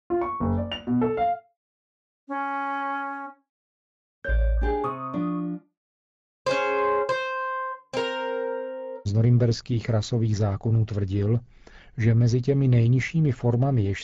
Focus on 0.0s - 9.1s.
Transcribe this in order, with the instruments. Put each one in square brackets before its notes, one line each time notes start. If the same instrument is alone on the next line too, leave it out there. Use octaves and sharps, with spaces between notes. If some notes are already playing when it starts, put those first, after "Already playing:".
[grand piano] F4
C#6
F#1
D5
F7
B2
A4
F5
[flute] C#4
[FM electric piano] A1 G6 [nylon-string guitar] C#5 D5
[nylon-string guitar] D4 G4 G#4
[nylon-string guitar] C3 [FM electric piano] C#6 D#6
[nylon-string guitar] F3 D4
[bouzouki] C#4 G#4 C5
C5
C4 A#4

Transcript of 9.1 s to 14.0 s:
z norimberských rasových zákonů tvrdil, že mezi těmi nejnižšími formami, jež